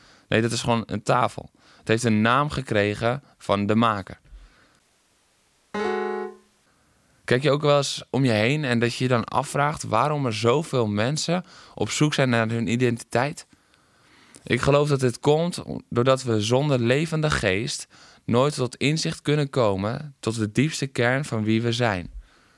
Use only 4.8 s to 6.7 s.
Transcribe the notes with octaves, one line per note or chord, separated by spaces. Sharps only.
G#3 F#4 A4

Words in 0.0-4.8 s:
Nee, dat is gewoon een tafel. Het heeft een naam gekregen van de maker.